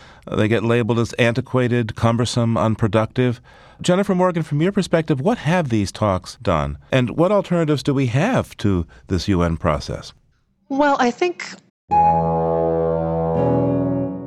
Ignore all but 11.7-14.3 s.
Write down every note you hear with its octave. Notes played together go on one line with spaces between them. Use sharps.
E2 G#5
B2 F#3 C#4